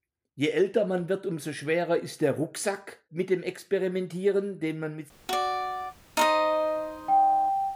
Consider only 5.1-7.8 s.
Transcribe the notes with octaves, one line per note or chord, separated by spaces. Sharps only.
F#4 D5
D#4 C5 D#5
G5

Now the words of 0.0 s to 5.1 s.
Je älter man wird, umso schwerer ist der Rucksack mit dem Experimentieren, den man mit